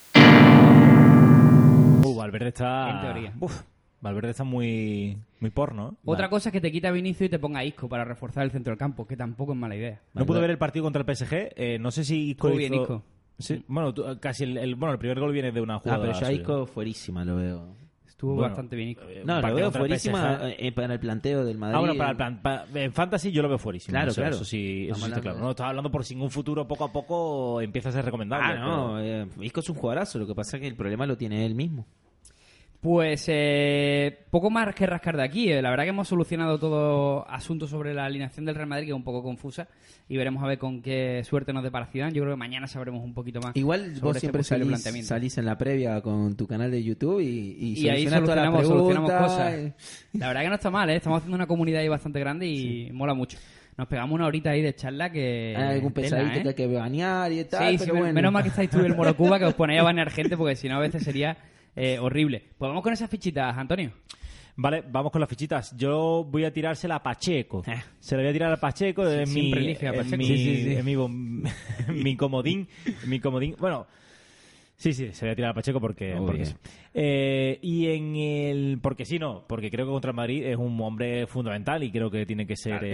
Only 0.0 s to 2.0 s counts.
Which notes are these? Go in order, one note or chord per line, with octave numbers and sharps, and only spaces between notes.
D#2 G#2 B2 D3 A#3 D4